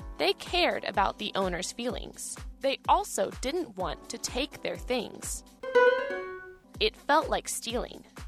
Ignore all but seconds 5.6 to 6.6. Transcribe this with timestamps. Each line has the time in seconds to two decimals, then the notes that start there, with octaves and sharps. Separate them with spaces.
5.63 C5
5.75 B4
5.87 C5
5.98 C#5
6.10 F#4